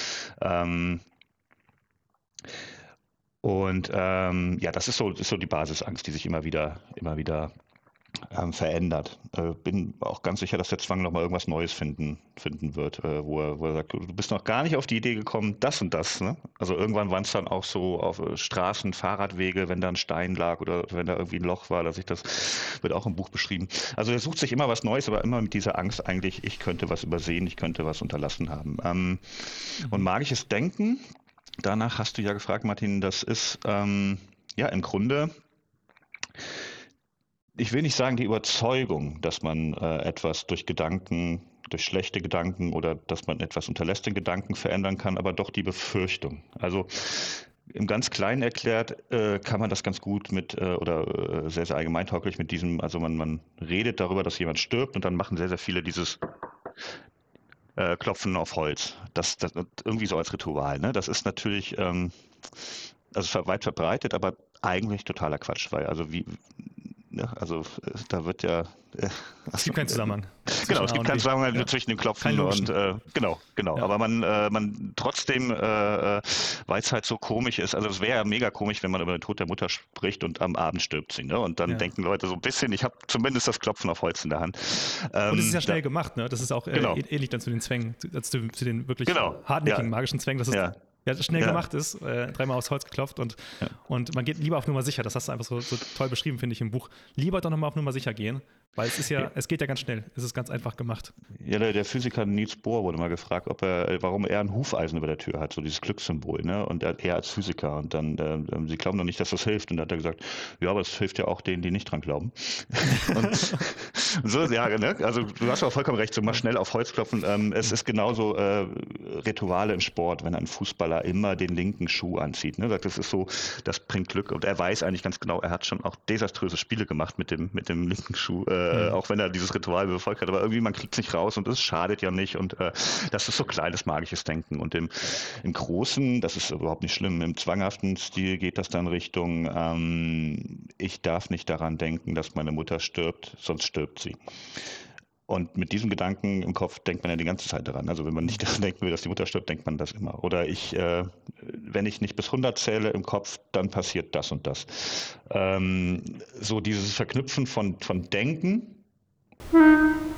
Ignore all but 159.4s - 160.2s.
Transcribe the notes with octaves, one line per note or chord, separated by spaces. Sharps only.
E4
D#4